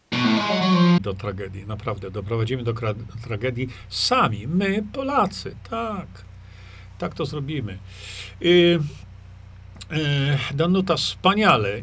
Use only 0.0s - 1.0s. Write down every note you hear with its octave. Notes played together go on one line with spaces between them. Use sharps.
B2
A2
G#3
F#3
F#3
F3